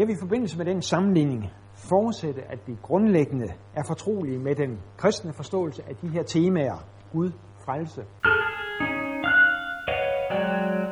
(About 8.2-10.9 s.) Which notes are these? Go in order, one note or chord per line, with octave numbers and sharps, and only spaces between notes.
G#4 A4 F6
G#4
C#4 D#4
F5 F6 F#6
B4 C#5 D#5 F5 F#5
F#3 G#3 D5 G5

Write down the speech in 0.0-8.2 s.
Jeg vil i forbindelse med den sammenligning forudsætte, at vi grundlæggende er fortrolige med den kristne forståelse af de her temaer, Gud, frelse,